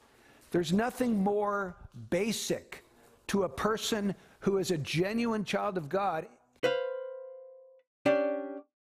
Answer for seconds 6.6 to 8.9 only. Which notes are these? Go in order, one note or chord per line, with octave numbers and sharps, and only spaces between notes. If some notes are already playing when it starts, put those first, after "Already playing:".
B4 C5 F5
C#4 D4 G4 D5